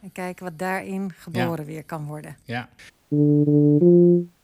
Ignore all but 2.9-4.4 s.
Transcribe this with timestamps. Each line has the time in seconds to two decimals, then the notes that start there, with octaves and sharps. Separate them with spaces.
3.12 D3
3.46 D3
3.81 F3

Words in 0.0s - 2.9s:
En kijken wat daarin geboren weer kan worden. Ja,